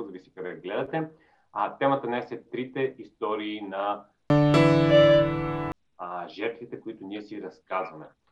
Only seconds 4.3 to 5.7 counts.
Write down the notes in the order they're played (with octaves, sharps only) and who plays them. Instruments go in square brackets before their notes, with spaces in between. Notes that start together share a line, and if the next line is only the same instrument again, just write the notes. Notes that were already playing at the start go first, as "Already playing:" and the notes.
Already playing: [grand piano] D3 D4
E3 E4
[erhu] D5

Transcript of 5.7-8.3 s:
а, жертвите, които ние си разказваме.